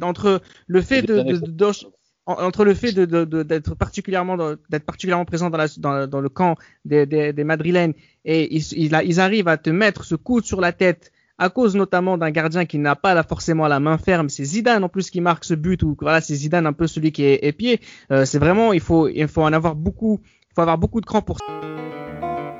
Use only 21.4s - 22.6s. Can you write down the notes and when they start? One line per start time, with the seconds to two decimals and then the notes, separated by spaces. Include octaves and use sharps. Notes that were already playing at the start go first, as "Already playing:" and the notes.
Already playing: G#4
21.48 D#3
21.63 D#3
21.77 B3
21.92 D3
22.07 D#2
22.22 B3 F4
22.37 D3